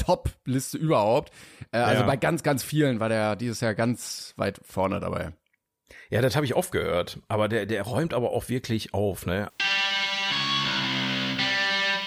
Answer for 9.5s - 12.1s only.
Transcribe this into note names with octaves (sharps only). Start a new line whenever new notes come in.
G3 G4
C#2 C#5
C2
G3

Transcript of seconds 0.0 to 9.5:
Top-Liste überhaupt. Äh, Also Ja. bei ganz, ganz vielen war der dieses Jahr ganz weit vorne dabei. Ja, das habe ich oft gehört. Aber der, der räumt aber auch wirklich auf, ne?